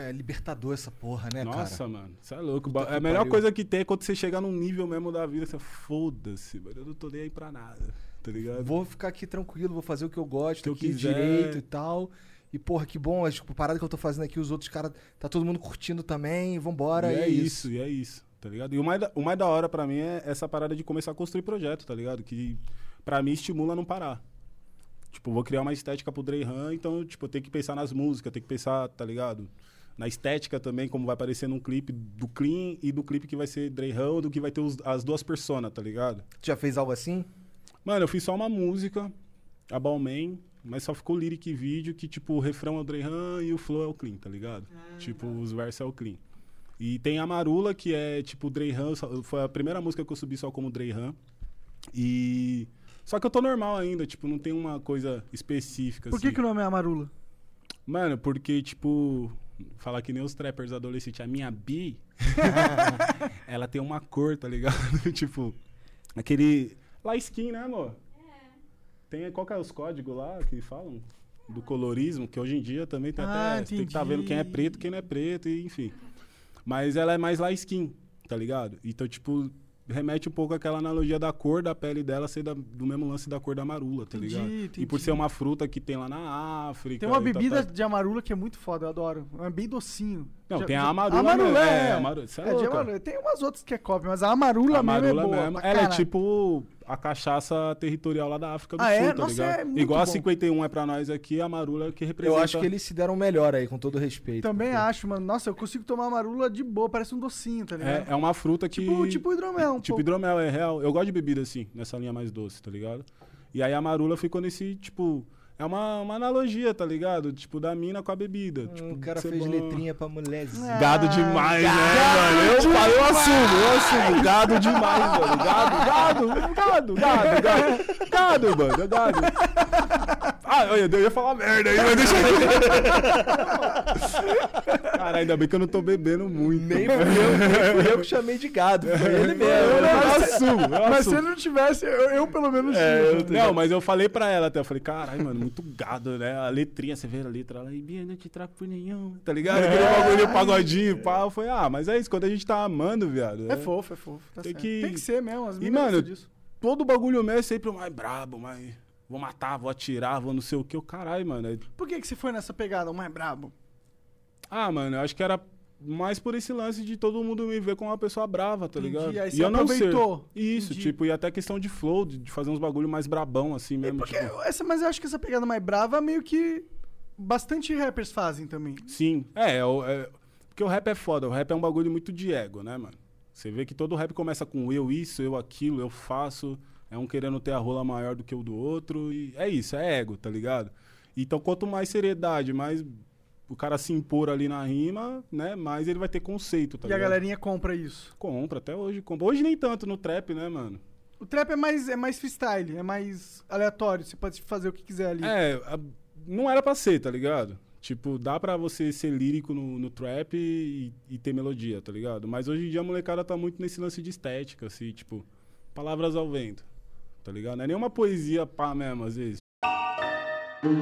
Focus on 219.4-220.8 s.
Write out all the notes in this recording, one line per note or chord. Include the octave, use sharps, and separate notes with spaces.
F#5 A#5 D6 E7
D#5 A6
D3 D#3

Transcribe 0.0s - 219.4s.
é libertador essa porra, né, Nossa, cara? mano, você é louco. Puta É a melhor pariu. coisa que tem é quando você chegar num nível mesmo da vida, você foda-se, mano, eu não tô nem aí pra nada, tá ligado? Vou ficar aqui tranquilo, vou fazer o que eu gosto, Que eu aqui quiser. direito e tal. E, porra, que bom, as tipo, parada que eu tô fazendo aqui, os outros caras, tá todo mundo curtindo também, vambora, e é, é isso. isso, e é isso, tá ligado? E o mais, da, o mais da hora pra mim é essa parada de começar a construir projeto, tá ligado? Que pra mim estimula a não parar. Tipo, vou criar uma estética pro Dreyhan, então, tipo, eu tenho que pensar nas músicas, tenho que pensar, tá ligado? Na estética também, como vai aparecer num clipe do Clean e do clipe que vai ser Dreyhan, do que vai ter os- as duas personas, tá ligado? Tu já fez algo assim? Mano, eu fiz só uma música, a Balmain, mas só ficou lyric e vídeo que, tipo, o refrão é o Dreyhan e o flow é o Clean, tá ligado? tipo, os versos é o Clean. E tem a Marula, que é, tipo, Dreyhan, foi a primeira música que eu subi só como Dreyhan. E... Só que eu tô normal ainda, tipo, não tem uma coisa específica, Por que, assim. que o nome é Amarula? Mano, porque, tipo, falar que nem os trappers adolescentes, a minha bi, ela tem uma cor, tá ligado? tipo, aquele. Lá skin, né, amor? Tem, qual que é os códigos lá que falam? Do colorismo, que hoje em dia também tem Ah, até. Você tem que estar vendo quem é entendi. preto, quem não é preto, e enfim. Mas ela é mais lá skin, tá ligado? Então, tipo, remete um pouco àquela analogia da cor da pele dela ser da- do mesmo lance da cor da marula, tá Entendi, ligado? E entendi. por ser uma fruta que tem lá na África. Tem uma e bebida tal. de amarula que é muito foda, eu adoro. É bem docinho. Não, Já- tem a já- amarula Amarula, mesmo, é. é, amarula, cê é de amarula. Tem umas outras que é cópia, mas a amarula, a mesmo é boa. mesmo. Ela é tipo a cachaça territorial lá da África do Ah, Sul, é? tá Nossa, ligado? é muito Igual a bom. 51 é pra nós aqui, a marula é que representa. Eu acho que eles se deram melhor aí, com todo respeito. Também porque- acho, mano. Nossa, eu consigo tomar amarula de boa, parece um docinho, tá ligado? É, é uma fruta que. Tipo, tipo hidromel, um Tipo pouco. hidromel, é real. Eu gosto de bebida assim, nessa linha mais doce, tá ligado? E aí a marula ficou nesse, tipo. É uma, uma analogia, tá ligado? Tipo, da mina com a bebida. Hum, tipo, o cara fez bom. letrinha pra mulherzinha. Ah, Gado demais, né, gado mano? Eu, falo, eu assumo, eu assumo. Gado demais, mano. Gado, gado, gado, gado, gado. Gado, mano, gado. Ah, eu ia, falar merda aí, mas deixa eu. Cara, ainda bem que eu não tô bebendo muito. Nem fui eu, nem fui eu que chamei de gado, foi ele mesmo. Eu, assumo, eu Mas se assumo. ele não tivesse, eu, eu pelo menos É, eu- não, mas eu falei pra ela até, eu falei, caralho, mano, muito gado, né? A letrinha, você vê a letra lá, e Bia, não te trago por nenhum, tá ligado? Aquele bagulho pagodinho, pá. Eu falei, ah, mas é isso, quando a gente tá amando, viado. É fofo, é fofo. Tá Tem certo. que- Tem que ser mesmo. As E, mano, disso. todo bagulho meu é sempre o mais brabo, mais. Vou matar, vou atirar, vou não sei o que. O caralho, mano. é- Por que, que você foi nessa pegada, o mais brabo? Ah, mano, eu acho que era mais por esse lance de todo mundo me ver como uma pessoa brava, tá Entendi, ligado? aí e você eu não ser. aproveitou. Isso, Entendi. tipo, e até questão de flow, de, fazer uns bagulho mais brabão, assim mesmo. tipo- essa, mas eu acho que essa pegada mais brava meio que bastante rappers fazem também. Sim, é, é, é- Porque o rap é foda, o rap é um bagulho muito de ego, né, mano? Você vê que todo rap começa com eu isso, eu aquilo, eu faço. É um querendo ter a rola maior do que o do outro. E é isso, é ego, tá ligado? Então, quanto mais seriedade, mais o cara se impor ali na rima, né? Mais ele vai ter conceito, tá e a ligado? galerinha compra isso. Compra, até hoje compra. Hoje nem tanto no trap, né, mano? O trap é mais, é mais freestyle, é mais aleatório, você pode fazer o que quiser ali. É, a- não era pra ser, tá ligado? Tipo, dá pra você ser lírico no, no trap e, e ter melodia, tá ligado? Mas hoje em dia a molecada tá muito nesse lance de estética, assim, tipo, palavras ao vento, tá ligado? Não é nenhuma poesia pá mesmo, às vezes.